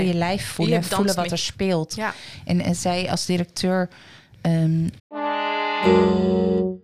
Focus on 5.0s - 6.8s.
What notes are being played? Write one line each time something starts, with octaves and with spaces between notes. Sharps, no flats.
G#3 D4
C#2 F#2 F#3